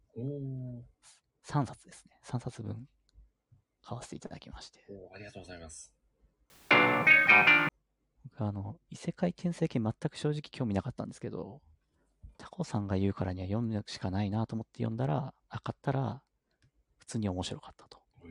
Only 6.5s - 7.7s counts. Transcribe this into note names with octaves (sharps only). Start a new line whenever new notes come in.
B1 A#2 D3 F#3 D4 F5
D#4 C#5
G#2 G3 D#4 D#5 G5
D#3 F3 D4 D5 A#5